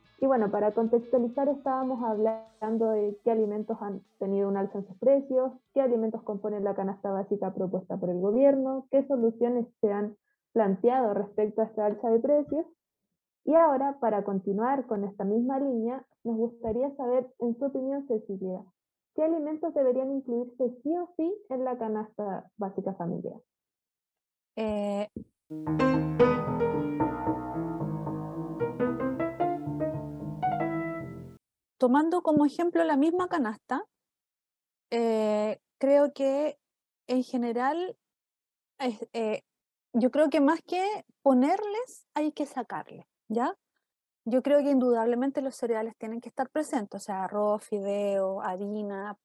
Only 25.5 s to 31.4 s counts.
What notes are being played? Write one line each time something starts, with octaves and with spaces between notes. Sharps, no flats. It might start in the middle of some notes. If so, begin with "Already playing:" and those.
Already playing: D#3
D#2
C4 C5
D#2
E1 B3 B4
E1
A#4
D3
B1
B1
E3
G#1
G#1
E3
B2 A#4
B3 B4
C2
C4 C5
C2
E4 E5
D3 F4 F5
D2
D#4 D#5
D2
G#1
F#5
G#1 F5
E4 E5
E3
F1